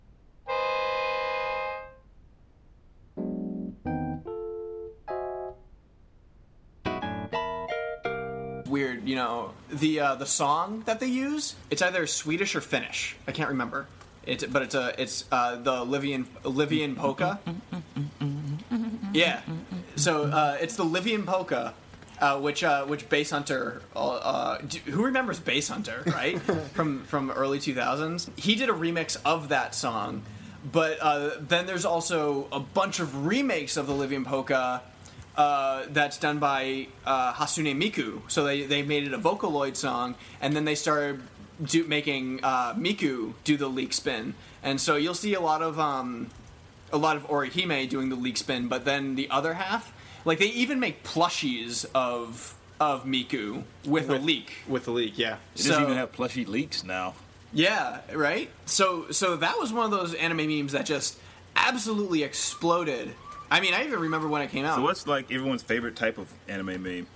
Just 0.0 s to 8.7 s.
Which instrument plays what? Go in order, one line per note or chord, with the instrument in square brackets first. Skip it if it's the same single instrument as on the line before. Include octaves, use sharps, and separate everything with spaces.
[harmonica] B4 D#5 G#5 [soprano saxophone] C5
[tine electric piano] F#3 G#3 B3 D4
E2 D#3 B3 C4 D#4 G5
F4 A4
F#4 C5 D#5 E5 G#5
[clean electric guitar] F#2 B2 G#3 D#4 E4 F#4
F#2 A2 D4 G#5
E2 A#4 E5 A5 B5
A#4 D#5 F5
C2 G4 A#4 F5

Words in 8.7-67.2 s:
weird. You know, the uh, the song that they use, it's either Swedish or Finnish. I can't remember. It's but it's a it's uh, the Livian Livian polka. Yeah, so uh, it's the Livian polka. Uh, which uh, which Basshunter, uh, uh, d- who remembers Basshunter, right? from from early two thousands. He did a remix of that song, but uh, then there's also a bunch of remakes of the Livian Polka uh, that's done by uh, Hatsune Miku. So they, they made it a Vocaloid song, and then they started do, making uh, Miku do the leek spin. And so you'll see a lot of um, a lot of Orihime doing the leek spin, but then the other half, like they even make plushies of of Miku with, a leek. with a leek, yeah. It So- doesn't even have plushy leeks now. Yeah, right. So so that was one of those anime memes that just absolutely exploded. I mean, I even remember when it came out. So what's like everyone's favorite type of anime meme?